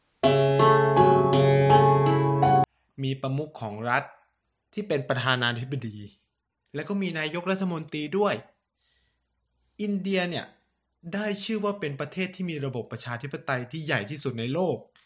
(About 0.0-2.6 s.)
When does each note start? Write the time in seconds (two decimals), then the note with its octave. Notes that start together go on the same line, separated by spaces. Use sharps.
0.23 C#3 E5
0.59 A3
0.96 F#3 G#5
1.33 C#3
1.70 A3 G#5
2.06 E4
2.42 C#4 F#5